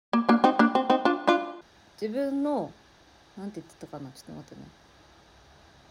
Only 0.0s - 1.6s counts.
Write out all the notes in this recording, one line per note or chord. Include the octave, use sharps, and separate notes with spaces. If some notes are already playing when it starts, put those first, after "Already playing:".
A#3
A#3 D4
C4 D#4
A#3 D4
C4
C4 D#4
D4 F4
D4 F4